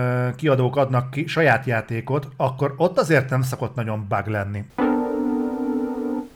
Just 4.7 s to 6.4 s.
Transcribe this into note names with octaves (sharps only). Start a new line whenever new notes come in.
B3 C4 D4 A4 A#4